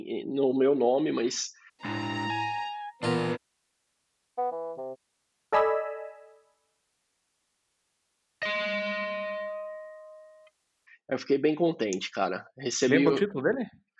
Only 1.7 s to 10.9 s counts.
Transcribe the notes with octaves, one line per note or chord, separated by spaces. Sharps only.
A2 G#3 D4 A#5
G#5
A#2 E3 B3 D4 F4 A#4
B3
E3
C3
A4 D5 D#5 G#5 B5 E6
D#5 C6